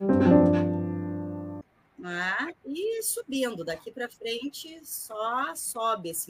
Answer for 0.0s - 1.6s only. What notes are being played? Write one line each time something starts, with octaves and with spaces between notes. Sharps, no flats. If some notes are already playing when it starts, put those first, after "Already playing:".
Already playing: G3
G2 C4
C4
F3
D4
G2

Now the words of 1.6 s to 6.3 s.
né? e subindo daqui para frente, só sobe esse